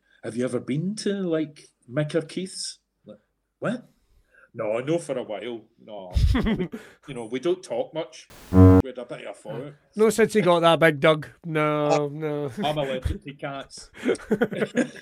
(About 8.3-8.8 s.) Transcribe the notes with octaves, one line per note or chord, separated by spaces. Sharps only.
F#2